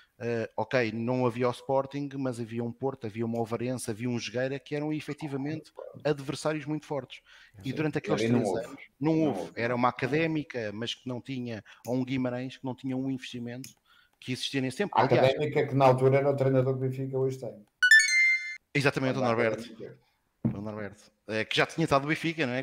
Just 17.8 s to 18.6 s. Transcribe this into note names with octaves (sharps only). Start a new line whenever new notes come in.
F#6
A6
C#7
C7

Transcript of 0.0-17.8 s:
Uh, ok, não havia o Sporting, mas havia um Porto, havia uma Ovarense, havia um Jogueira que eram efetivamente adversários muito fortes. E durante aqueles três não anos não, não houve. Era uma académica, mas que não tinha, ou um Guimarães que não tinha um investimento que existia nesse tempo. A Aliás, académica que na altura era o treinador que o Benfica hoje tem.